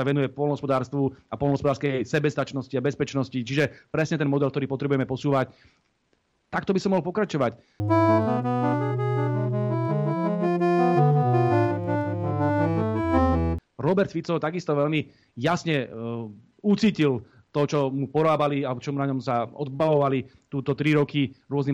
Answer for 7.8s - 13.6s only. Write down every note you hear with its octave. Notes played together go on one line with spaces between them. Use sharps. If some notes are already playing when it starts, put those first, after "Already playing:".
Already playing: G#2
E4
A3
B2 B3
B3
D4
G#4
G#4
D4
G#3
G#3
E4
D3 G#3
E4
F3
G#3
F4
F4
B3
D3 B3
B3
B2
F4
A2 D4
G#2 F3
A2 D4
G#2 F3
D3
D4
E3
A3
E4
F2
E2 C4
E3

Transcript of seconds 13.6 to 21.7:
Robert Fico takisto veľmi jasne uh, ucítil to, čo mu porábali a čo na ňom sa odbavovali túto tri roky rôzni